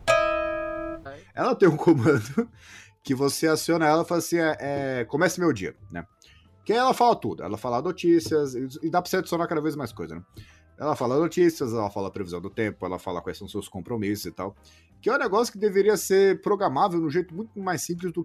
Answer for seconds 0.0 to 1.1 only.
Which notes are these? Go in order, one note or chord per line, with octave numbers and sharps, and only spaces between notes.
E4 D#5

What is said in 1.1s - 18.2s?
Ela tem um comando que você aciona ela e fala assim: é, é, comece meu dia, né? Que ela fala tudo. Ela fala notícias, e dá pra você adicionar cada vez mais coisa, né? Ela fala notícias, ela fala previsão do tempo, ela fala quais são seus compromissos e tal. Que é um negócio que deveria ser programável de um jeito muito mais simples do